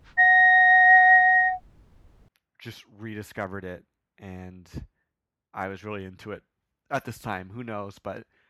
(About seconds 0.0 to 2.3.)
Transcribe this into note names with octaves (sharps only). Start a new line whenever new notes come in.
F#5 A#6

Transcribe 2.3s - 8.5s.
just rediscovered it and I was really into it at this time. Who knows? But